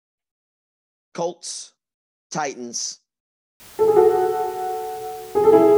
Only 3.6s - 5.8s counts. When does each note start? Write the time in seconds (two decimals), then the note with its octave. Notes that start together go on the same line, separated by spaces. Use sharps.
3.79 A4
3.87 G#4
3.96 F#4 A4
5.35 G#4
5.44 A4
5.52 E4 G#4